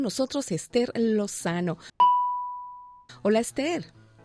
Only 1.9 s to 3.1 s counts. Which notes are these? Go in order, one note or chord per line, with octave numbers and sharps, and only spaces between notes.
B5